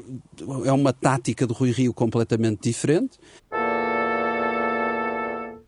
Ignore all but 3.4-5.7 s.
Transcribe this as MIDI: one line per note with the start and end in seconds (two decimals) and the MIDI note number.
3.53 5.57 40
3.53 5.57 46
3.53 5.57 58
3.53 5.57 69